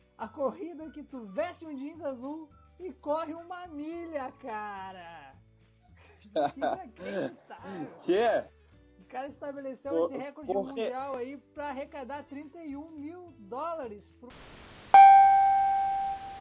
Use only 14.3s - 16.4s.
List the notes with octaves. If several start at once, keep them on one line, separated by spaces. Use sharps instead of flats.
G5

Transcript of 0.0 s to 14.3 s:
a corrida que tu veste um jeans azul e corre uma milha, cara. Tchê. O cara estabeleceu esse recorde mundial aí para arrecadar 31 mil dólares por